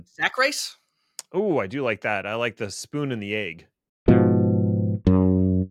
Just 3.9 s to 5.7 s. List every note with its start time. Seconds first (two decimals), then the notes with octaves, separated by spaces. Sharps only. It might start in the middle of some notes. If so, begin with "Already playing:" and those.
4.08 G#2 B2 F3
5.07 F#2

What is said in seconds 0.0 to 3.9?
Sack race? Oh, I do like that. I like the spoon and the egg.